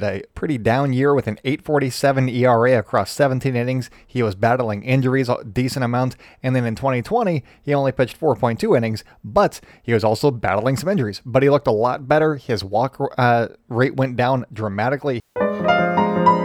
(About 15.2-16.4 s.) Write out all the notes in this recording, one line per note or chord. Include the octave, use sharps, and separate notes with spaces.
B4
G#3 D5
F3 D#5
F5
F3
G#3 A#5
F3
B5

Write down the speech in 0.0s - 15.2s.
a pretty down year with an 847 ERA across 17 innings. He was battling injuries a decent amount, and then in 2020 he only pitched 4.2 innings, but he was also battling some injuries but he looked a lot better. His walk uh, rate went down dramatically.